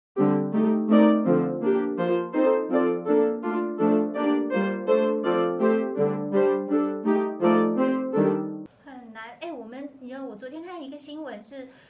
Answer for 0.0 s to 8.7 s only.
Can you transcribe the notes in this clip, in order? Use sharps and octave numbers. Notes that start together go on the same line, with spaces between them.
D3 G3 C4 G4
A3 D#4 G4
A3 C4 D#4 A#4 D5
D3 F3 C4
A#3 D4 G4
F3 A#3 F4 C5
C4 D#4 A4 C5
F3 C4 F4 A4 D5
A#3 D4 A4
A3 D4 F4
F3 A3 D4 A4
A#3 D4 G4 D5
G3 A#3 F4 C5
A3 D4 A4 C5
F3 C4 F4 A4 D5
A3 C4 G4 C5
D3 G3 D4
G3 D4 G4 C5
G3 D4 A4
A3 D#4 G4
F3 A3 D#4 A4 D5
C4 G4 C5
D#3 G3 D4 A4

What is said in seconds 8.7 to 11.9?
很难哎，我们你知道，我昨天看一个新闻，是